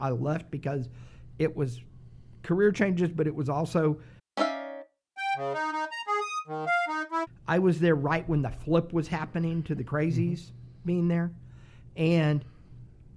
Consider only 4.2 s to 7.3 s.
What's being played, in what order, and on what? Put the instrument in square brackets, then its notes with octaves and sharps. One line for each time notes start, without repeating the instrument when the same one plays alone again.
[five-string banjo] C#4 D#4 D5 E5 F5
[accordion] G5
C#3
D#4
D#4
A#5
G#4
D#6
D#3
F5
D#4
E4